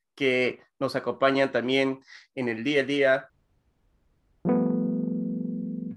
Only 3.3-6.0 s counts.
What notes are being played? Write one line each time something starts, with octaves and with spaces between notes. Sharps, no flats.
F3 G3 A3 B3